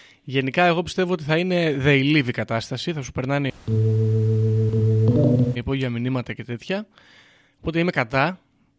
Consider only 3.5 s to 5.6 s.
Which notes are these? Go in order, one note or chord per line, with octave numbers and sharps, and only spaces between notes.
A2
A2
B2
D3
B2
B2